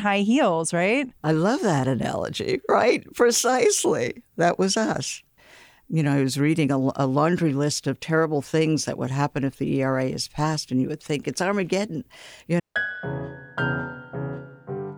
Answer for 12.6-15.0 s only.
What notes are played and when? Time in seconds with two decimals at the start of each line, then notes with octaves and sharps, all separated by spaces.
12.76 F#6 G#6
13.03 E1 E2 C#3
13.57 E1 E2 C#3 F6 G6
14.13 E1 E2 C#3
14.67 G2 D3 G3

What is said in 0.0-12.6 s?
high heels, right? I love that analogy, right? Precisely. That was us. You know, I was reading a, a, laundry list of terrible things that would happen if the ERA is passed, and you would think it's Armageddon. You